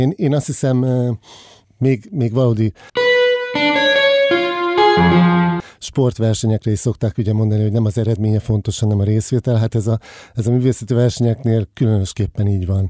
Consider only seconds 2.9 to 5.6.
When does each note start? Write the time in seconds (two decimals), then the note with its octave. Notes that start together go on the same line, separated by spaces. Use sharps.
2.97 B4
3.55 D4
3.76 C#5
3.96 C#5
4.31 F4
4.78 G#4
4.97 F2
5.12 F3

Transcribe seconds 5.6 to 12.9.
sportversenyekre is szokták ugye mondani, hogy nem az eredménye fontos, hanem a részvétel. Hát ez a, ez a művészeti versenyeknél különösképpen így van.